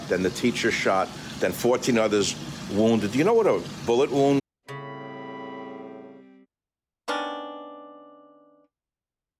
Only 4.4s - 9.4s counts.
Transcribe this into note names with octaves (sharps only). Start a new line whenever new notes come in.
A2 C#3 G3 C4 B5
D#3 B3 C#4 D4